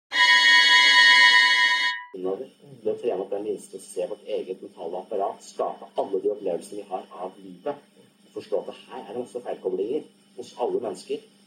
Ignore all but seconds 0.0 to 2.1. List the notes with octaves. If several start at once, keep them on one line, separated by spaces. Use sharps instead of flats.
B5 G#6 A#6 C7 C#7